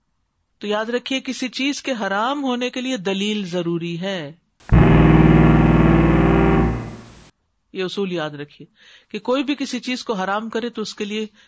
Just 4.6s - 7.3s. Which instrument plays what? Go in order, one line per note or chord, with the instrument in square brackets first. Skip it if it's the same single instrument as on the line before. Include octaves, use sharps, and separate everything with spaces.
[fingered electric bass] A#1 D#3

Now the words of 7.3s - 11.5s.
یہ اصول یاد رکھیے کہ کوئی بھی کسی چیز کو حرام کرے تو اس کے لیے